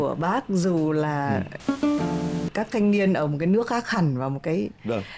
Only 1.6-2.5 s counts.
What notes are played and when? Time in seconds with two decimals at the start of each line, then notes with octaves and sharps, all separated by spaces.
1.69 C#4
1.83 D4
1.98 E2 D3 F3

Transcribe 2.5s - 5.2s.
các thanh niên ở một cái nước khác hẳn và một cái Vâng.